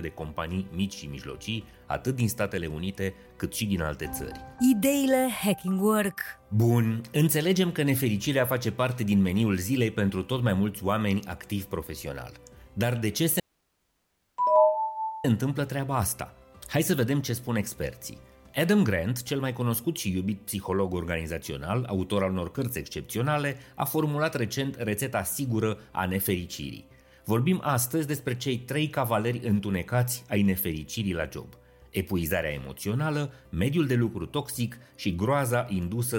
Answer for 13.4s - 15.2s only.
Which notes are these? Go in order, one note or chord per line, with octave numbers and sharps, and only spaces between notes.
B5
D#5
A5